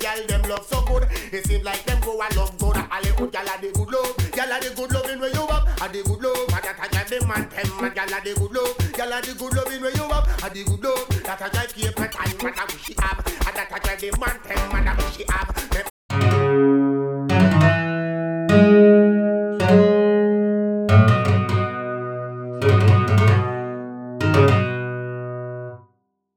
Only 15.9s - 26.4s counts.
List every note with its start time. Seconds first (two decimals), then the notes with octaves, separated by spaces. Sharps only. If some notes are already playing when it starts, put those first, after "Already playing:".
16.10 C#3
16.21 B2
16.31 C#3
17.29 F#3
17.40 E3
17.51 D#3
17.61 E3
18.49 G#3
19.60 F#3
19.68 G#3
20.89 A2
21.08 B2
21.25 C#3
21.28 B2
21.49 B2
22.62 C#3
22.69 B2
22.80 A2
22.88 B2
23.08 A2
23.18 A2
23.28 B2
24.21 D#3
24.34 C#3
24.48 B2